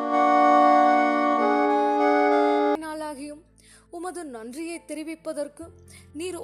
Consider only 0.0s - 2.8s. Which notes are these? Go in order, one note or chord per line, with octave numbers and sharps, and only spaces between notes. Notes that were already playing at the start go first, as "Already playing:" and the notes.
Already playing: A#3 D4 F#4
F#5
D4 G#4 F#5
G#5
F#5
F5